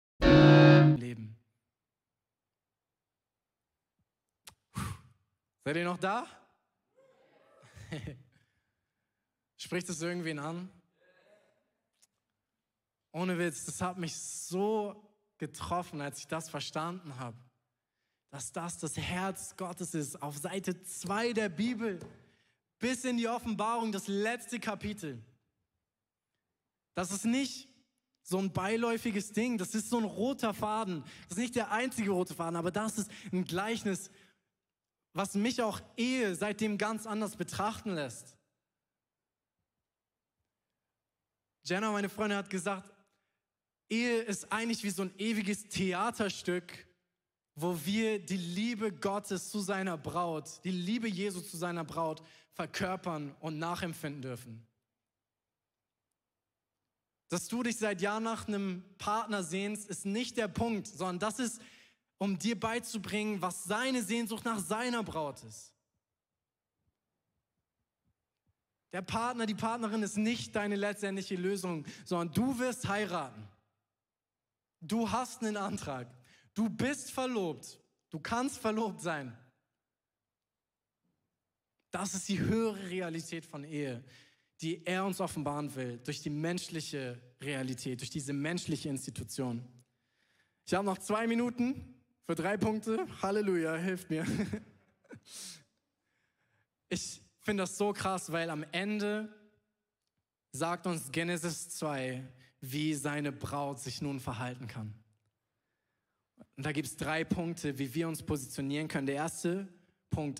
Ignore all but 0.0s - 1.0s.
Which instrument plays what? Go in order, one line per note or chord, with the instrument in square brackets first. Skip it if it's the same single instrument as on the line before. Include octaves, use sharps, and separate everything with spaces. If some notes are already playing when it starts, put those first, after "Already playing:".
[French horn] B2 [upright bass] D3 C4 [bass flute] D#4 [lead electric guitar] F4 C#5